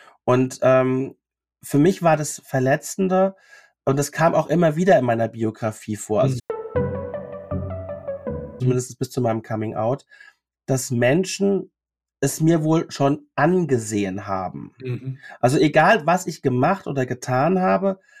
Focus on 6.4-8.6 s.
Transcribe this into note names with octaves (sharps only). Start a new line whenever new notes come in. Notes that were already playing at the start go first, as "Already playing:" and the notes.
A4
F#2 C#3 G3 B4
C#5
D5
D5
F#2 C#3 G3 D5
E5
D5
C#5
E2 D3 A3 B4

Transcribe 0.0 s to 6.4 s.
Und ähm, für mich war das Verletzende, und das kam auch immer wieder in meiner Biografie vor, also Mhm.